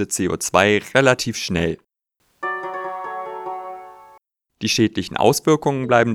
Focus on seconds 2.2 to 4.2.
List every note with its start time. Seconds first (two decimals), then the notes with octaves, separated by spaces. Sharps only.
2.43 F#3 D5
2.63 F#3
2.74 C#5
2.84 F#3
3.04 A3 C#5
3.26 A3
3.46 F#3